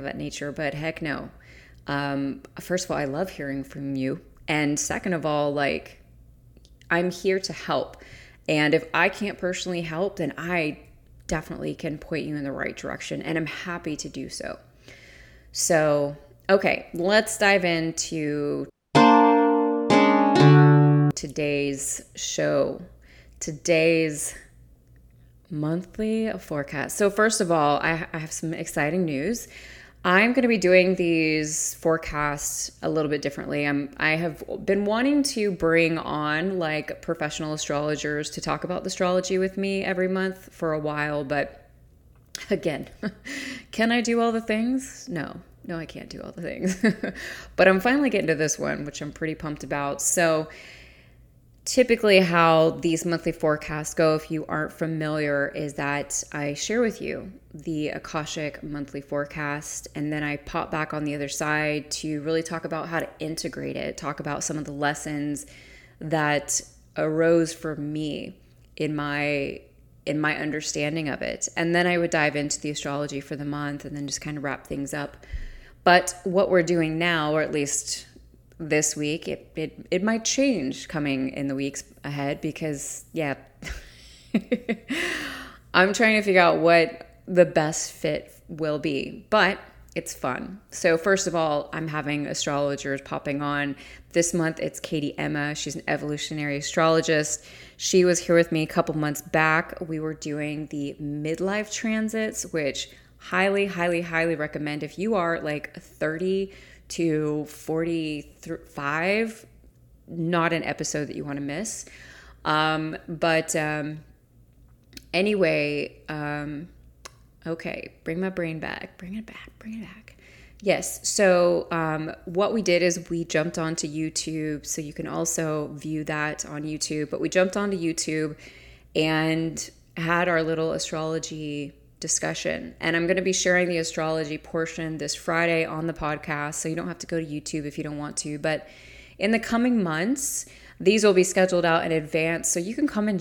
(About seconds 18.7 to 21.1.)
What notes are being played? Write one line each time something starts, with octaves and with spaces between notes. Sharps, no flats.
A#3 D4 C5
G#3 C#4 D4
D3 F#4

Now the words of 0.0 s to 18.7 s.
of that nature, but heck no. Um, first of all, I love hearing from you. And second of all, like, I'm here to help. And if I can't personally help, then I definitely can point you in the right direction. And I'm happy to do so. So, okay, let's dive into